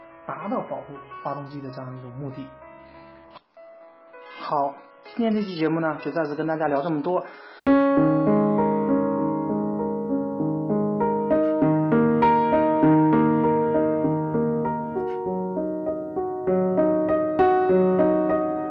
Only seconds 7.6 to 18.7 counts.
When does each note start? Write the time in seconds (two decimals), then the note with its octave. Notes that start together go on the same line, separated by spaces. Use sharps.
7.67 C#4
7.97 D#3
8.27 G#3
8.58 A#4
8.89 C#4
9.19 D#3
9.49 G#3
9.79 A#4
10.09 C#4
10.40 D#3
10.70 G#3
11.00 A#4
11.31 D#4
11.62 D#3
11.92 A#3
12.22 A#4
12.52 D#4
12.83 D#3
13.13 A#3
13.44 A#4
13.74 D#4
14.04 D#3
14.34 A#3
14.65 A#4
14.95 F#4
15.26 F#3
15.56 D#4
15.86 D#5
16.16 F#4
16.47 F#3
16.77 D#4
17.09 D#5
17.39 F#4
17.69 F#3
17.99 D#4
18.29 D#5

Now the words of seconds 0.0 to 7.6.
达到保护发动机的这样一种目的。好，今天这期节目呢，就暂时跟大家聊这么多，